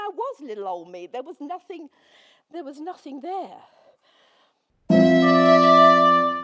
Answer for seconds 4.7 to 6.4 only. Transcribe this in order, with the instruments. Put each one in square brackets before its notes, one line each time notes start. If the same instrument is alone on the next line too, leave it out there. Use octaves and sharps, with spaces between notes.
[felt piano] F3 C4 [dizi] E5
[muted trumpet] D5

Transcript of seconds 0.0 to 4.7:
I was little old me. There was nothing, there was nothing there.